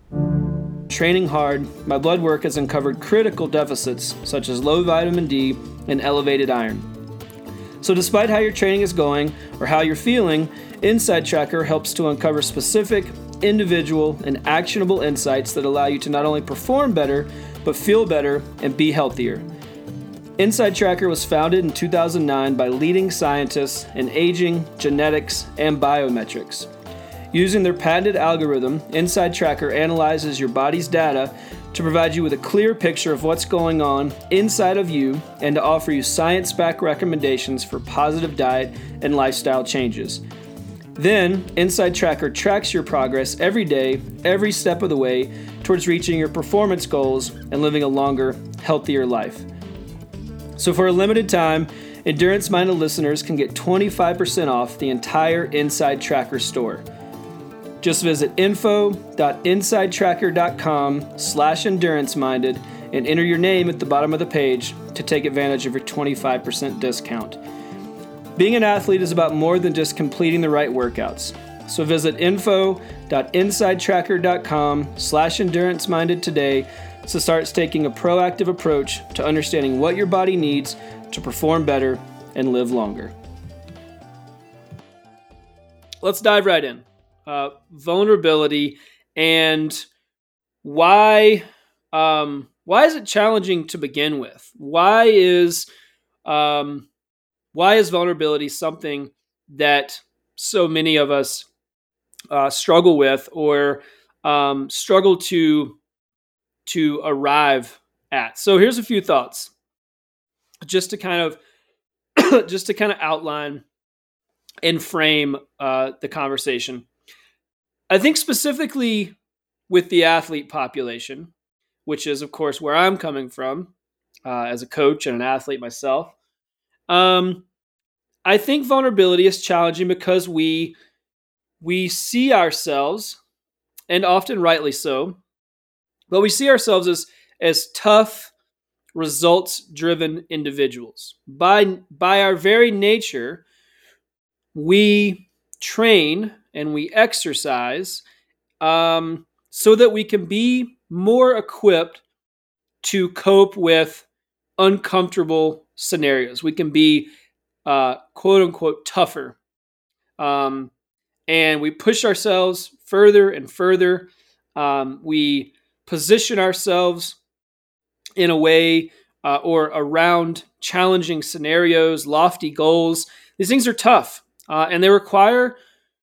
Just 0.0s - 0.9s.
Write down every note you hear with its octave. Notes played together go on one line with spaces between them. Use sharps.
D2 D3 F3